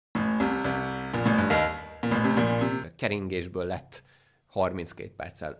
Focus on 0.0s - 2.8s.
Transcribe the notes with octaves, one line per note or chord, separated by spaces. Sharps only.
A1 A2
C2 C3
C2 C3
A#1 A#2
A1 A2
G2
D#2 D#3
A#2
A1 A2
C3
A#1 A#2
C3